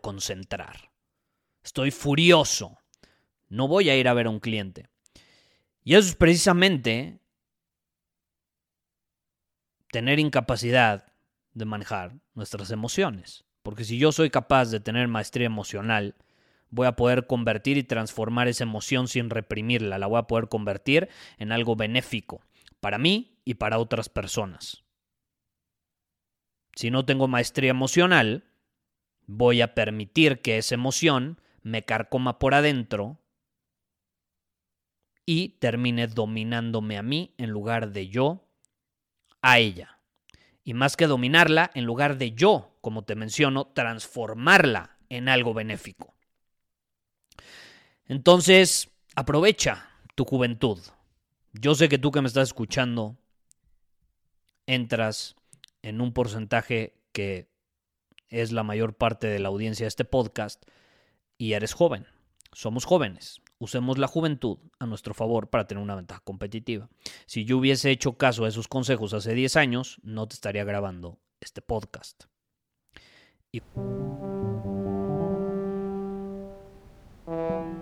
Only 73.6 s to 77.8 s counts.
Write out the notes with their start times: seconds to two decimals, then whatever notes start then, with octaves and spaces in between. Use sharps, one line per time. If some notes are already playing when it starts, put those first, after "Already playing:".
73.76 B2 G3
73.98 C#3
74.20 G3
74.42 A2
74.64 G2 G3
74.86 G2
75.08 D3
75.20 E3
75.30 F#3
77.27 E3
77.49 F#3